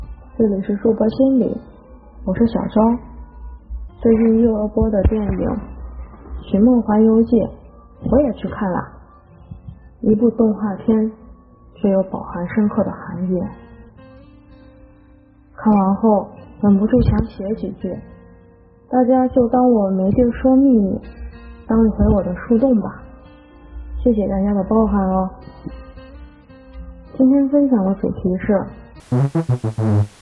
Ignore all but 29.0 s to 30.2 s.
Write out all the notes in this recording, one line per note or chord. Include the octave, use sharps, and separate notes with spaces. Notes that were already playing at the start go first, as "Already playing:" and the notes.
B2
C#3
E3
B2
A2
A2
G#2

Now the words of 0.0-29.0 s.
这里是硕博心理，我是小昭。最近又热播的电影《寻梦环游记》，我也去看了，一部动画片，却又饱含深刻的含义。看完后，忍不住想写几句，大家就当我没地说秘密，当一回我的树洞吧。谢谢大家的包涵哦。今天分享的主题是。